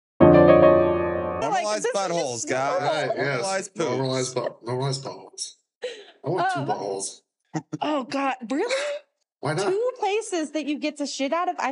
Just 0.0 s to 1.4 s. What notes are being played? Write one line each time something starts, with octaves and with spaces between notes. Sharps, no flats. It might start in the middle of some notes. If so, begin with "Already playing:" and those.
F2 D3 F3 C#5 D#5
C5 D5
C#5 D#5
C#5 D#5